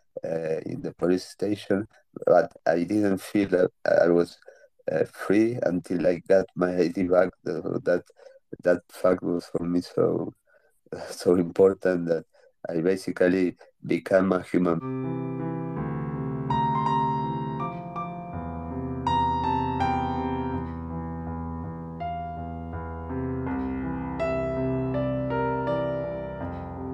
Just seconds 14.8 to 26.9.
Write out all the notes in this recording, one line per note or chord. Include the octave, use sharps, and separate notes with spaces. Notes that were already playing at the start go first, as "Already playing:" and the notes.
Already playing: C3 D6
E3
E3
D2
C3
D2 A#5
C6
C3 A#5
E3
F3 D6
F3 D6
E2
C3
E2 A#5
C3 A5
E2 G5
C3
E2
E3
E2
E2
E2 F5
E2
E2
C3
C2
E3
C2 E5
C3
C2 D5
C3 A#4
E3 D5
C2
F2
C3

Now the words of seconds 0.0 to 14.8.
uh, in the police station, but I didn't feel that I was uh, free until I got my ID back. That that fact was for me so so important that I basically become a human